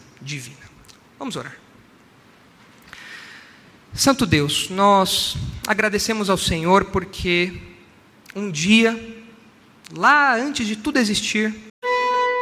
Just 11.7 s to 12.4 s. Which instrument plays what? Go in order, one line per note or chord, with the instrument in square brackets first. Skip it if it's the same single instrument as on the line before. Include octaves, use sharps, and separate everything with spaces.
[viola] B4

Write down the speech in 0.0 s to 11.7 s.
divina. Vamos orar. Santo Deus, nós agradecemos ao Senhor porque um dia, lá antes de tudo existir,